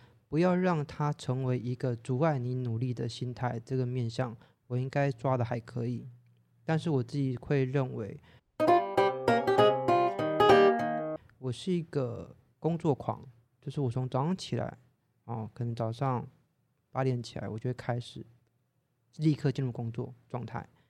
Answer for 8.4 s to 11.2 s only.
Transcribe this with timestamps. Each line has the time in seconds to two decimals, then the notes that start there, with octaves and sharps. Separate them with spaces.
8.60 D#4
8.67 G3 F4
8.97 C3 G3 G4
9.28 A#3 C#4 A#4
9.47 G4
9.58 C3 G#3 G#4
9.88 G3 F4
10.19 D#3
10.40 G#4
10.49 G3 A#3 G4
10.79 D#3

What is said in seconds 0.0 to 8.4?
不要让它成为一个阻碍你努力的心态这个面向，我应该抓的还可以。但是我自己会认为，